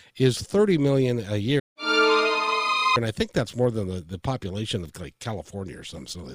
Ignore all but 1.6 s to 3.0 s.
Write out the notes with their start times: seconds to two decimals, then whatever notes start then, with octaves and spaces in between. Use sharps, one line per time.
1.83 A3 D#4 A4 D6 F6
2.17 C6 D#6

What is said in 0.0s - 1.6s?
is 30 million a year.